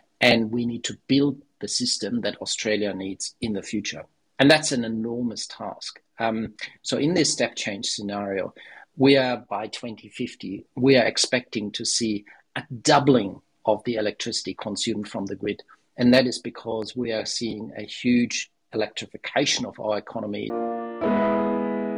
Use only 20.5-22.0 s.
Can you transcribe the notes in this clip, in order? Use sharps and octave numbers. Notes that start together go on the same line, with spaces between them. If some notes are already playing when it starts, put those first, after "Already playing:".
Already playing: A#3 D4 F4
G#3 B3 E4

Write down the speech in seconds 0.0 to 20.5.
and we need to build the system that Australia needs in the future. And that's an enormous task. Um, so in this step change scenario, we are by 2050, we are expecting to see a doubling of the electricity consumed from the grid. And that is because we are seeing a huge electrification of our economy.